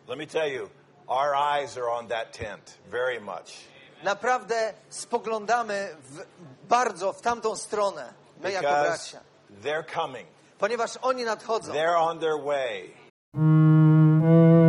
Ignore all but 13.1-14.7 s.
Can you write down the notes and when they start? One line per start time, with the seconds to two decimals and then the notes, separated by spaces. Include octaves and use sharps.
13.38 D#3
14.24 E3